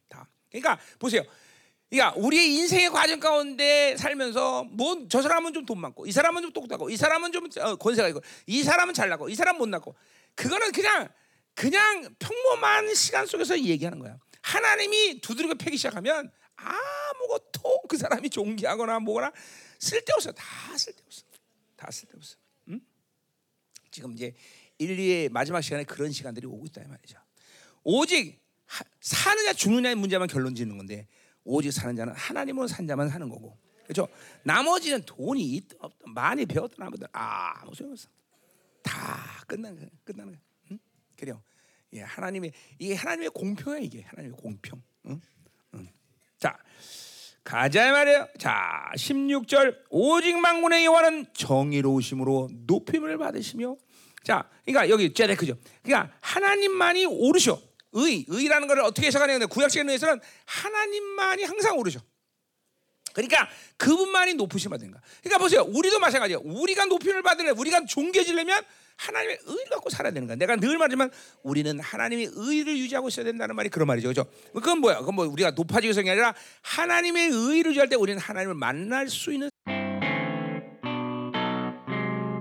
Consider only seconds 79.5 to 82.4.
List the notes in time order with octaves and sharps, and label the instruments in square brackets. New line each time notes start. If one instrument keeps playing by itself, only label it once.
[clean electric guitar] G2 C4 E4
D3 E3 A3 C4 C#4
B2 D4
B2 F#3 D#4 A4
C3 F#3 G#3